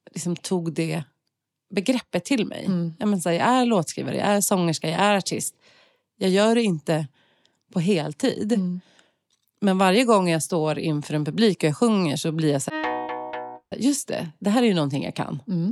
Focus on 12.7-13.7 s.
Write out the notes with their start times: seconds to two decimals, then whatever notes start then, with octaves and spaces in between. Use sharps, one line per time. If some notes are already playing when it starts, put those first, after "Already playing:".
Already playing: D#4
12.84 B2
13.09 B2
13.33 B2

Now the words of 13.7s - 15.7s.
här, just det, det här är ju någonting jag kan. Mm.